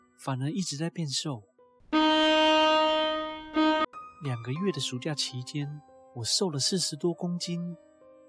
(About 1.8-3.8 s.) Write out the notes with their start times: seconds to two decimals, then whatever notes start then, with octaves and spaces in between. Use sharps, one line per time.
1.93 D#4
3.54 D#4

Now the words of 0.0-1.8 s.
反而一直在变瘦。